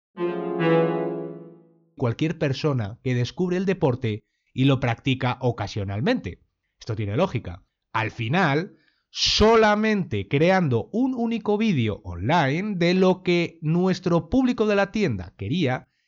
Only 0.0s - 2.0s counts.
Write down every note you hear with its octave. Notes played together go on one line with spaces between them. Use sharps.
F3 F#3 A3 C#4 F4 G#4
E3